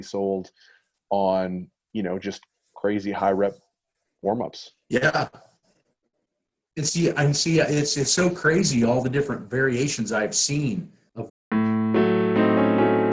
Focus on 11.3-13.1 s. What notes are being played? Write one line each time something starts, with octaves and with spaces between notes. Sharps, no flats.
A2
F#3 A3
A2 C4 D#4
C#4
F#3 A3 C#4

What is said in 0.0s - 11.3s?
sold on you know just crazy high rep warm-ups Yeah. And see, and see, it's it's so crazy all the different variations I've seen of